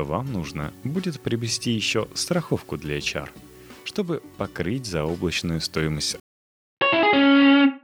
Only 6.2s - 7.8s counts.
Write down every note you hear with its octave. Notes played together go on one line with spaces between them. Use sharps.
C#5
E4
G#4
C#4